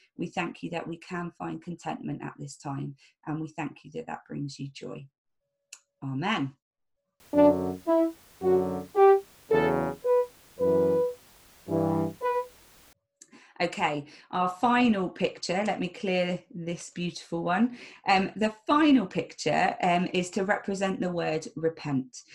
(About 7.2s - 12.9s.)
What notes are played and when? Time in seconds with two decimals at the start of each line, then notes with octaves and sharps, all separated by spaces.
7.33 F#2 D3 F#3 D4
7.88 E4
8.41 F#2 D3 F#3 F#4
8.96 G4
9.51 E2 C#3 F#3 A4
10.05 B4
10.59 F#2 E3 B4
11.68 G2 E3
12.23 B4